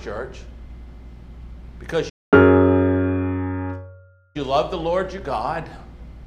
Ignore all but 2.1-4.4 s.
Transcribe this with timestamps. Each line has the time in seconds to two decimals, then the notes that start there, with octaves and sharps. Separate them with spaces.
2.33 F#2 G#4 F6